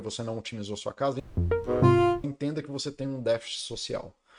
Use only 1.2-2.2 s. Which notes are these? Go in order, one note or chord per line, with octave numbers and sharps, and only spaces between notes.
F2
A#4
G#2 B2
G#2 C3 F4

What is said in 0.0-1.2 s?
você não otimizou sua casa.